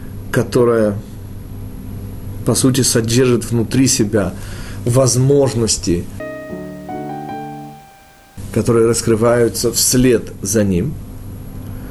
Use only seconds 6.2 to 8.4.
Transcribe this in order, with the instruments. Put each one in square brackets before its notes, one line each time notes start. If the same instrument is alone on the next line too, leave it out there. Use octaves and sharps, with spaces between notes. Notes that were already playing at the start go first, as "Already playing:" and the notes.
Already playing: [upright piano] C2 C3 G3 D4 A4 [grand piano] D#5
[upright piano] D2 D3 F#3
[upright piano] D3 A3 D#4 F#4 [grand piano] F#5
[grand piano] G5
[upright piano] D3 A3 [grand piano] G5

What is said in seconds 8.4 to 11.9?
которые раскрываются вслед за ним.